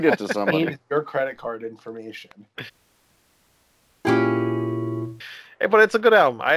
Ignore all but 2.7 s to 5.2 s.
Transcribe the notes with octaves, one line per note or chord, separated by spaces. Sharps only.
A#2 C#4 E4 G4 G#4